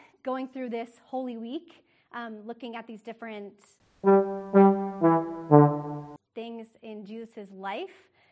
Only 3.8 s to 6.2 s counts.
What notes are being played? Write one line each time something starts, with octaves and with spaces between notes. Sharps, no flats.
G3
G3
E3
D3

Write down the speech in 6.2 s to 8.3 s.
things in Jesus' life,